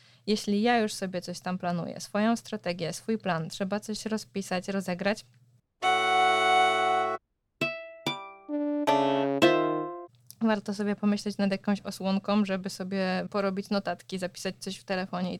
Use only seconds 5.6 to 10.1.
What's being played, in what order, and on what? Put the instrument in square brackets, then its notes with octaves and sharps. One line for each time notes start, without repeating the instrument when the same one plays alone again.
[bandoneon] A2 F#4 E5 [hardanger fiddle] F#5
[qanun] E5
[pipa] G3 [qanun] D6
[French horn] D4
[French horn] C#3 [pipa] A3 D4
[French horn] D#3 [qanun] F4 E5 [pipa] C5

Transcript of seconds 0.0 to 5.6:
jeśli ja już sobie coś tam planuję, swoją strategię, swój plan, trzeba coś rozpisać, rozegrać,